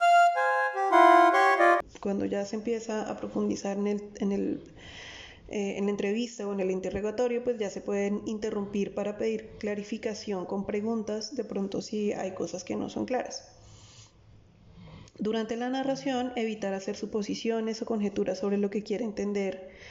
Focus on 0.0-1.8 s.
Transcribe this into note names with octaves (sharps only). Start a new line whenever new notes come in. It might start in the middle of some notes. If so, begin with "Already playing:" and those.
F5 F6
C5 G#5
G4
E4 F4 F#5 C6
G4 C#5 C6 C#6
F4 D5 D#5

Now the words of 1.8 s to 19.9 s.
cuando ya se empieza a profundizar en el, en el eh, en la entrevista o en el interrogatorio, pues ya se pueden interrumpir para pedir clarificación con preguntas, de pronto si hay cosas que no son claras. Durante la narración, evitar hacer suposiciones o conjeturas sobre lo que quiere entender,